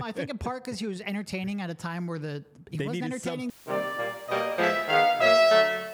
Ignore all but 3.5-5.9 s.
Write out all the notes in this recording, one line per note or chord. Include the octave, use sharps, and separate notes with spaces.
C3 D#3 G3 A#3 D5
A#2 G3 A#3
B2 G3 A#3 D#5
A2 F3 G#3 B3 E5
D#3 G#3 B3 F5
B2 F#3 A#3 E5
D3 F#3 A3